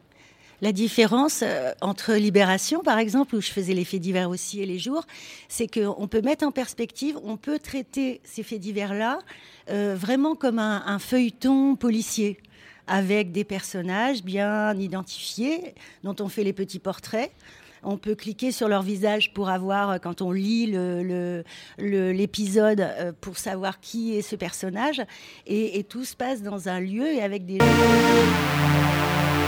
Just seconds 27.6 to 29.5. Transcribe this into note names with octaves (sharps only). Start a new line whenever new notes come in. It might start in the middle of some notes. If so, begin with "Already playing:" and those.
Already playing: F2 D3 A#3 A#4
F2 D3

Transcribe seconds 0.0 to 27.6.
La différence euh, entre Libération, par exemple, où je faisais les faits divers aussi et les jours, c'est qu'on peut mettre en perspective, on peut traiter ces faits divers-là euh, vraiment comme un feuilleton policier, avec des personnages bien identifiés, dont on fait les petits portraits. On peut cliquer sur leur visage pour avoir, euh, quand on lit l'épisode, euh, pour savoir qui est ce personnage. Et, tout se passe dans un lieu et avec des